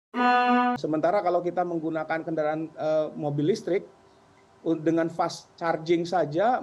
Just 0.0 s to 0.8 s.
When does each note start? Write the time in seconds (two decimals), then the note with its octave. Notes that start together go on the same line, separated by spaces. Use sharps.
0.15 B3